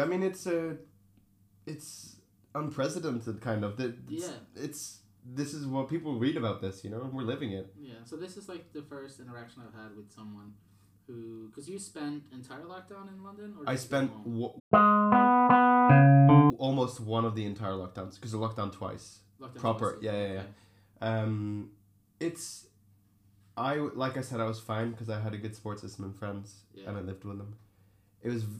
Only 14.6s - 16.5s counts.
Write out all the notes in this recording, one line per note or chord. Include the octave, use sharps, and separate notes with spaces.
G#3
B3
B3
C#3
D3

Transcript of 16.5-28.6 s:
almost one of the entire lockdowns because I locked down twice. Lockdown proper- twice, yeah, yeah, yeah. okay. Um, it's, I like I said I was fine because I had a good support system and friends, Yeah. and I lived with them. It was